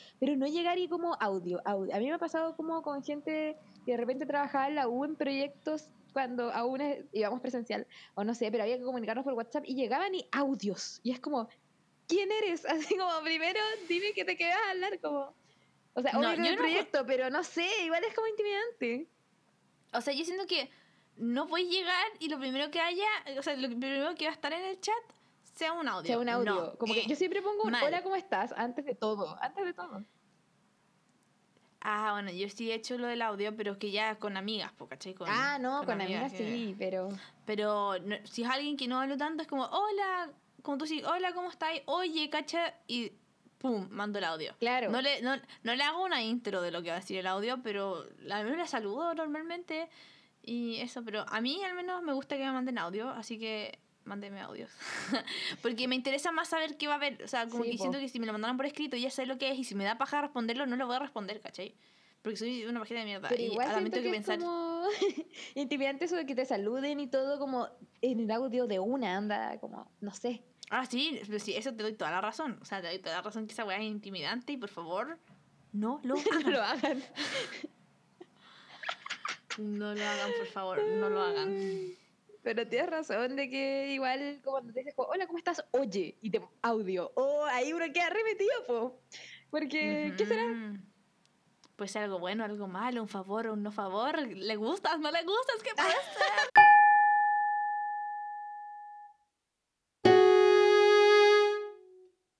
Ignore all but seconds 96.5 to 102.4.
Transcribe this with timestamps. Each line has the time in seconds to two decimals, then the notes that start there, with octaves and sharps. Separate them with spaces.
96.56 G#5 A6
100.05 F#4 G#4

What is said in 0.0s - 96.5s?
pero no llegar y como audio, audio. A mí me ha pasado como con gente que de repente trabajaba en la U en proyectos cuando aún íbamos presencial, o no sé, pero había que comunicarnos por WhatsApp y llegaban y audios. Y es como, ¿quién eres? Así como, primero dime que te quedas a hablar, como... O sea, No, obvio yo el no- proyecto, pero no sé, igual es como intimidante. O sea, yo siento que no puedes llegar y lo primero que haya, o sea, lo primero que va a estar en el chat sea un audio. Sea, un audio. No, como que eh, yo siempre pongo un mal. hola, ¿cómo estás? Antes de todo, antes de todo. Ah, bueno, yo sí he hecho lo del audio, pero que ya con amigas, po, ¿cachai? Con, ah, no, con, amigas, que- sí, pero... Pero no- si es alguien que no hablo tanto, es como, hola, como tú sí, hola, ¿cómo estáis? Oye, cacha, y pum, mando el audio. Claro. No le, no, no le hago una intro de lo que va a decir el audio, pero al menos la saludo normalmente. Y eso, pero a mí al menos me gusta que me manden audio, así que mándenme audios. Porque me interesa más saber qué va a haber. O sea, como Sí, que po. siento que si me lo mandaron por escrito ya sé lo que es y si me da paja responderlo, no lo voy a responder, ¿cachai? Porque soy una página de mierda. Pero y igual siento que, que pensar. es como intimidante eso de que te saluden y todo como en el audio de una, anda, como, no sé. Ah, sí, pero sí, eso te doy toda la razón. O sea, te doy toda la razón que esa weá es intimidante y por favor, no lo no hagan. lo hagan. no lo hagan, por favor, no lo hagan. Pero tienes razón de que igual como cuando te dices, hola, ¿cómo estás? Oye, y te audio. O ahí uno queda remetido, po. Porque, ¿qué será? Ujú. Puede ser algo bueno, algo malo, un favor o un no favor. ¿Le gustas? ¿No le gustas? ¿Qué puede